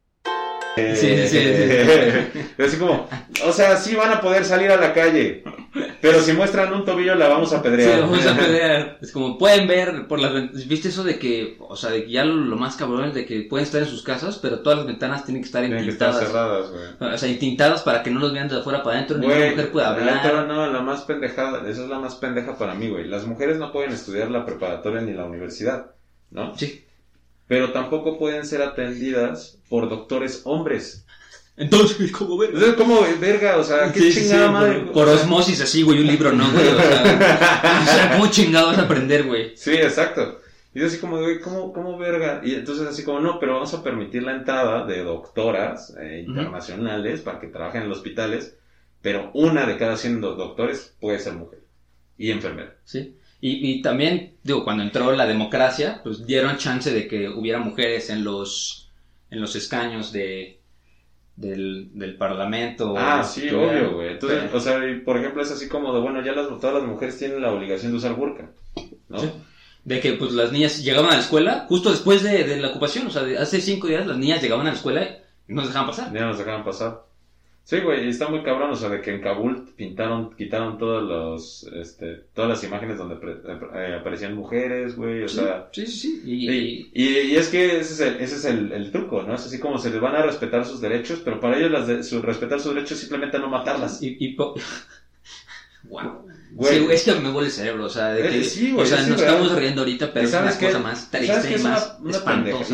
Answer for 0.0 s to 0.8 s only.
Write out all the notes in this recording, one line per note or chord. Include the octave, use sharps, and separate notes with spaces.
A#3 F#4 A4 C5
C5